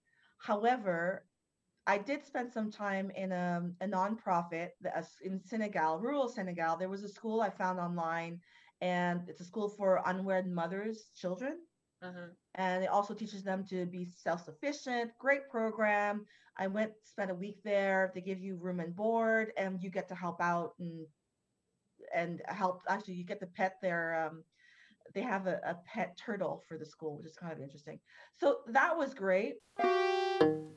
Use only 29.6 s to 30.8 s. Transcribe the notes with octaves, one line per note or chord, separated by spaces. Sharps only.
F#4 G4 F5
D#3